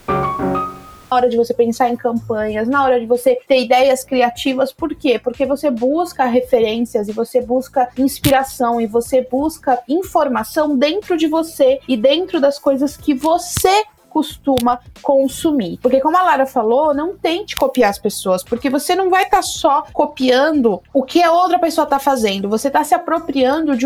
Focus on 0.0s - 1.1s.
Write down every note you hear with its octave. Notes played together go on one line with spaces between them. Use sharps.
C#2 C#3 F#3 D6
C#6
C#2 C#3 F#3
D#6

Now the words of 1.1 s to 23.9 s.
hora de você pensar em campanhas, na hora de você ter ideias criativas. Por quê? Porque você busca referências e você busca inspiração e você busca informação dentro de você e dentro das coisas que você costuma consumir. Porque, como a Lara falou, não tente copiar as pessoas, porque você não vai estar tá só copiando o que a outra pessoa está fazendo, você está se apropriando de